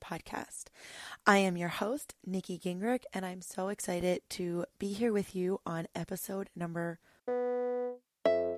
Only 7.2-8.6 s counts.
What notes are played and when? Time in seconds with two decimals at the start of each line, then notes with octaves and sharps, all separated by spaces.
7.28 B3
8.25 F2 E5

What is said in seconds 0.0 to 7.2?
podcast. I am your host, Nikki Gingrich, and I'm so excited to be here with you on episode number